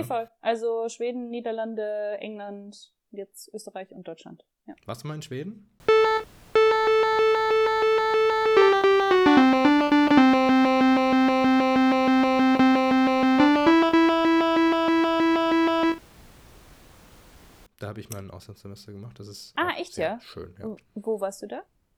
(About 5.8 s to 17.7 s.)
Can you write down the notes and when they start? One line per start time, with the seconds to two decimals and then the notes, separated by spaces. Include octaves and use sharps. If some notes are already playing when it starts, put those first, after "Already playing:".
5.89 A4
6.55 A4
8.57 G4
8.84 G4
9.11 F#4
9.26 D4
9.37 C4
9.65 D4
9.91 D4
10.11 D4
10.17 C4
12.59 C4
13.40 D4
13.67 E4
13.93 E4